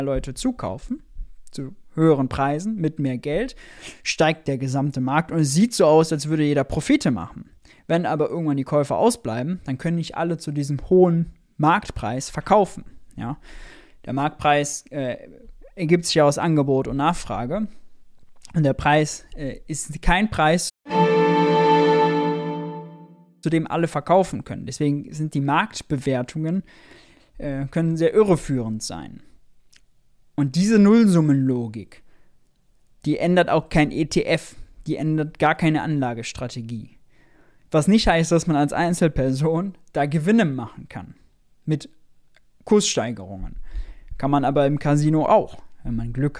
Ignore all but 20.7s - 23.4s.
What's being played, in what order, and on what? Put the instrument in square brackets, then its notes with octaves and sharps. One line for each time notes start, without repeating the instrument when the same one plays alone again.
[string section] E3 F3 B3 D4 A4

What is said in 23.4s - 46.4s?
zu dem alle verkaufen können. Deswegen sind die Marktbewertungen äh, können sehr irreführend sein. Und diese Nullsummenlogik, die ändert auch kein ETF, die ändert gar keine Anlagestrategie. Was nicht heißt, dass man als Einzelperson da Gewinne machen kann. Mit Kurssteigerungen. Kann man aber im Casino auch wenn man Glück